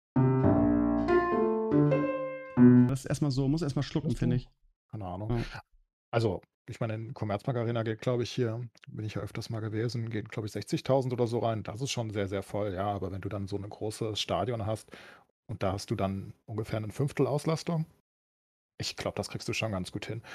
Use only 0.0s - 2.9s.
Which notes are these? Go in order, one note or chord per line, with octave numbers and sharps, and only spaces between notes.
C3
A#1
F4
A3
D3
C5
B2